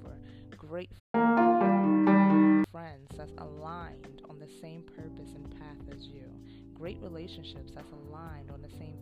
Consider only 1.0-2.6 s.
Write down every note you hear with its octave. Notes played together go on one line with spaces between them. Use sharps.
A#3
F4
G3
D#3
G3
D#3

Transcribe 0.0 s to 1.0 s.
for great